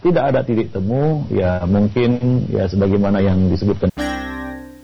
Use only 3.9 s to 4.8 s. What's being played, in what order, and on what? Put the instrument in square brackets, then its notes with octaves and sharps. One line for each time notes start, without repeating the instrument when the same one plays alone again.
[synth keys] C2 C4 D4 G5 G#6 A#6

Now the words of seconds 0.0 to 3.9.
tidak ada titik temu, ya mungkin ya sebagaimana yang disebutkan